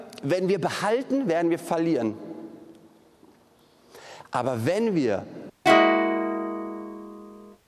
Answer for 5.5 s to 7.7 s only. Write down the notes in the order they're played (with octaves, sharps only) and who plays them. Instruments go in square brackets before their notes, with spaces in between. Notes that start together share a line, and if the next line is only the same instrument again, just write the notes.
[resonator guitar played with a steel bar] G#3 A#3 E4 F#4